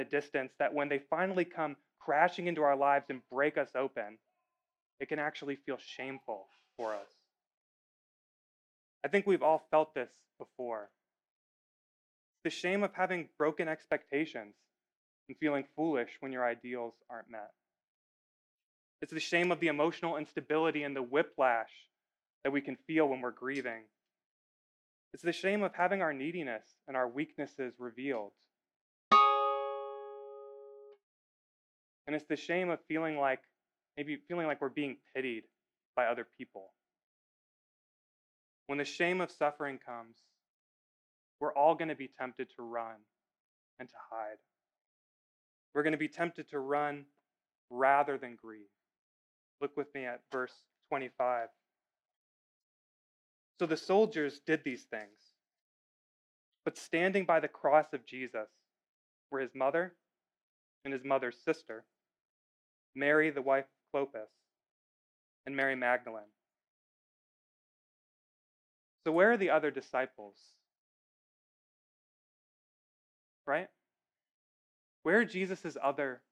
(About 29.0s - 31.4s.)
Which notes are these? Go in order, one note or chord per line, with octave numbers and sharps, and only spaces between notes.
G#4 C#5 D#6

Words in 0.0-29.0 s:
distance that when they finally come crashing into our lives and break us open, it can actually feel shameful for us. I think we've all felt this before. The shame of having broken expectations and feeling foolish when your ideals aren't met. It's the shame of the emotional instability and the whiplash that we can feel when we're grieving. It's the shame of having our neediness and our weaknesses revealed.